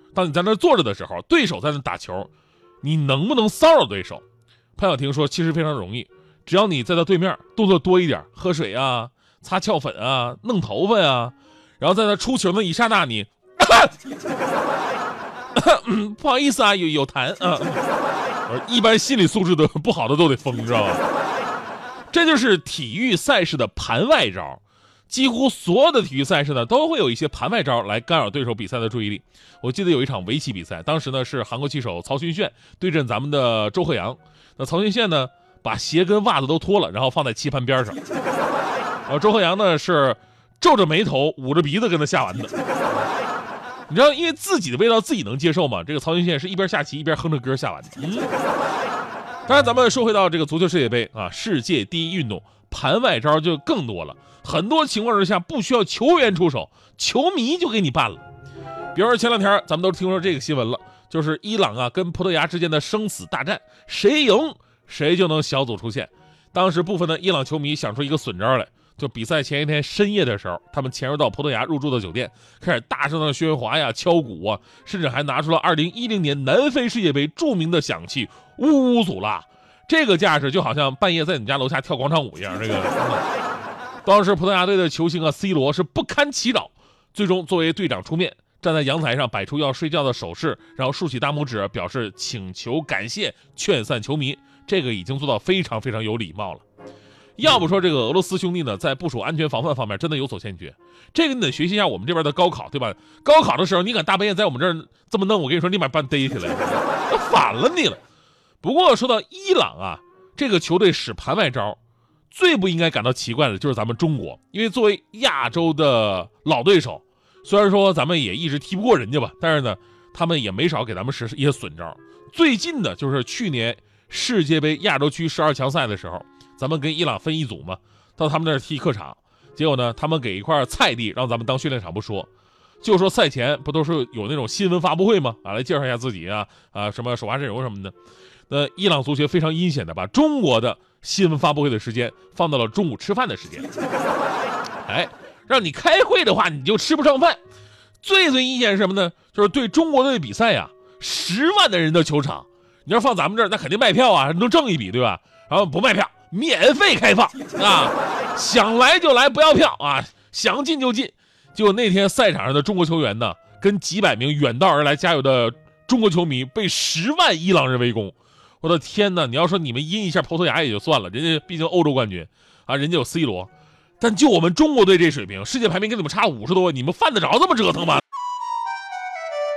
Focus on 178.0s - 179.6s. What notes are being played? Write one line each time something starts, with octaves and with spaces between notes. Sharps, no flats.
C#6
B5
A#5
G5
F#5
F#5
E5
D5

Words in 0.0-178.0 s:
当你在那坐着的时候，对手在那打球，你能不能骚扰对手？潘晓婷说，其实非常容易。只要你在他对面动作多一点，喝水啊、擦翘粉啊、弄头发呀，然后在他出球那一刹那，你，不好意思啊，有有痰啊。我一般心理素质的不好的都得疯，知道吧？这就是体育赛事的盘外招。几乎所有的体育赛事呢，都会有一些盘外招来干扰对手比赛的注意力。我记得有一场围棋比赛，当时呢是韩国棋手曹勋炫对阵咱们的周鹤阳。那曹勋炫呢？把鞋跟袜子都脱了，然后放在棋盘边上。然后周鹤阳呢是皱着眉头、捂着鼻子跟他下完的。你知道，因为自己的味道自己能接受吗？这个曹云宪是一边下棋一边哼着歌下完的。嗯。当然，咱们说回到这个足球世界杯啊，世界第一运动，盘外招就更多了。很多情况之下不需要球员出手，球迷就给你办了。比如说前两天咱们都听说这个新闻了，就是伊朗啊跟葡萄牙之间的生死大战，谁赢？谁就能小组出线。当时部分的伊朗球迷想出一个损招来，就比赛前一天深夜的时候，他们潜入到葡萄牙入住的酒店，开始大声的喧哗呀、敲鼓啊，甚至还拿出了2010年南非世界杯著名的响器呜呜祖拉。这个架势就好像半夜在你家楼下跳广场舞一样。这个，当时葡萄牙队的球星啊 C 罗是不堪其扰，最终作为队长出面。站在阳台上摆出要睡觉的手势，然后竖起大拇指表示请求、感谢、劝散球迷。这个已经做到非常非常有礼貌了。要不说这个俄罗斯兄弟呢，在部署安全防范方面真的有所欠缺。这个你得学习一下我们这边的高考，对吧？高考的时候你敢大半夜在我们这儿这么弄，我跟你说立马把你逮起来，那反了你了。不过说到伊朗啊，这个球队使盘外招，最不应该感到奇怪的就是咱们中国，因为作为亚洲的老对手。虽然说咱们也一直踢不过人家吧，但是呢，他们也没少给咱们使一些损招。最近的就是去年世界杯亚洲区十二强赛的时候，咱们跟伊朗分一组嘛，到他们那儿踢客场，结果呢，他们给一块菜地让咱们当训练场不说，就说赛前不都是有那种新闻发布会吗？啊，来介绍一下自己啊啊什么首发阵容什么的。那伊朗足协非常阴险的把中国的新闻发布会的时间放到了中午吃饭的时间，哎。让你开会的话，你就吃不上饭。最最阴险是什么呢？就是对中国队比赛呀，十万的人的球场，你要放咱们这儿，那肯定卖票啊，能挣一笔，对吧？然后不卖票，免费开放啊，想来就来，不要票啊，想进就进。结果那天赛场上的中国球员呢，跟几百名远道而来加油的中国球迷被十万伊朗人围攻。我的天哪！你要说你们阴一下葡萄牙也就算了，人家毕竟欧洲冠军 啊，人家有 C 罗。但就我们中国队这水平，世界排名跟你们差五十多，你们犯得着这么折腾吗？